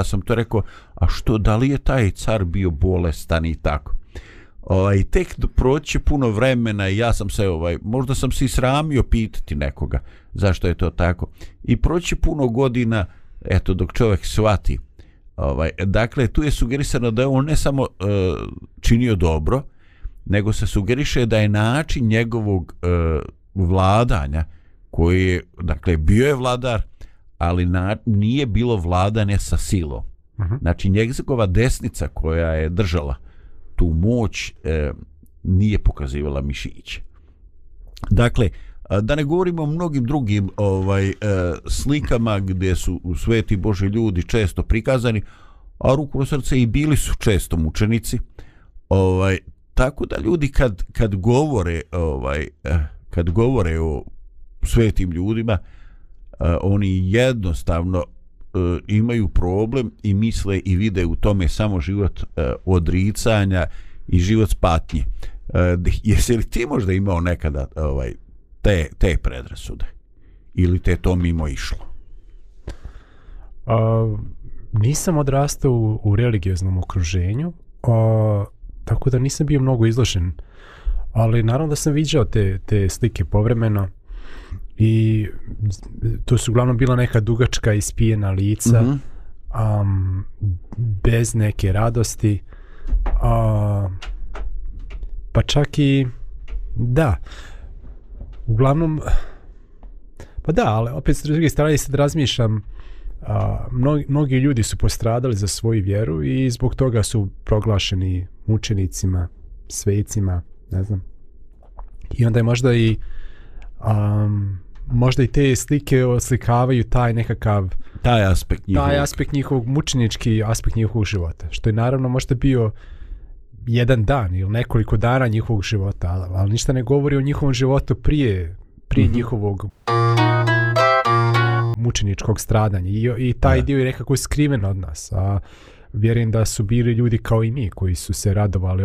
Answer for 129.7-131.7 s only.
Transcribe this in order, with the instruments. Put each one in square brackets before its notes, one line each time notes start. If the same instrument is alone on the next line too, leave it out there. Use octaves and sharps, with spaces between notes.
[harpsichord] A#2 [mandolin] A#3
[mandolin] D#4 F#4
E4
G4 C5 E5
[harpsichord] A#2 [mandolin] A#3
[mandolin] C#4 F#4